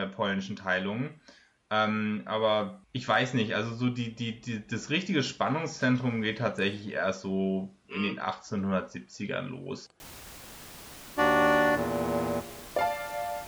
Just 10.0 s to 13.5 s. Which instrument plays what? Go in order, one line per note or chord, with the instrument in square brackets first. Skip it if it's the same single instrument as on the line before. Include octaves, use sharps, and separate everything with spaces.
[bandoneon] D#2 D4 F#4 D5
E2 A#2
[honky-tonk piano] D5 F5 A5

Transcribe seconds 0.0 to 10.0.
äh, polnischen Teilungen. Ähm, aber ich weiß nicht, also so die, die, die, das richtige Spannungszentrum geht tatsächlich erst so in den 1870ern los.